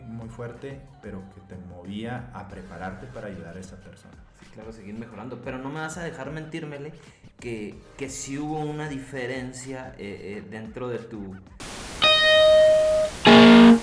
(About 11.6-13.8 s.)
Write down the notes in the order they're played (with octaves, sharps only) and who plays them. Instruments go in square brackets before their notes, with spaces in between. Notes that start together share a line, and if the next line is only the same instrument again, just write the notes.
[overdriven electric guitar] D#5
A#3 G#4